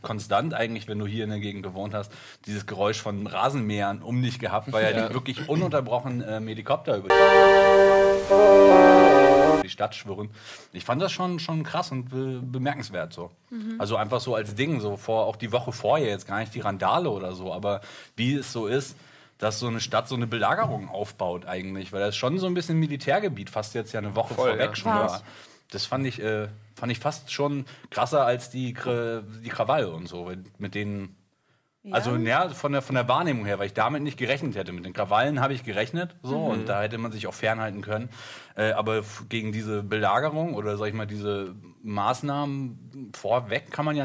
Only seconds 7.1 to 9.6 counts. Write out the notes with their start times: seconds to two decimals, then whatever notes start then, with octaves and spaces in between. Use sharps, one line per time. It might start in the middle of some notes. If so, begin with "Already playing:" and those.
Already playing: G4 A#4 D5 G5
7.20 G3
8.29 G3 D4 G4 B4 D#5 G5
8.38 G#3
8.46 G3
8.71 F#3
9.08 D3
9.12 C#3
9.45 D#3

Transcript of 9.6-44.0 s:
die Stadt schwirren. Ich fand das schon, schon krass und be bemerkenswert so. Also einfach so als Ding, so vor, auch die Woche vorher, jetzt gar nicht die Randale oder so, aber wie es so ist, dass so eine Stadt so eine Belagerung aufbaut eigentlich, weil das ist schon so ein bisschen Militärgebiet, fast jetzt ja eine Woche Voll, vorweg ja. schon war. Das fand ich, äh, fand ich fast schon krasser als die, die Krawall und so, mit denen also ja, von der, von der Wahrnehmung her, weil ich damit nicht gerechnet hätte. Mit den Krawallen habe ich gerechnet, so, Mhm. und da hätte man sich auch fernhalten können. Äh, aber gegen diese Belagerung oder sag ich mal, diese Maßnahmen vorweg kann man ja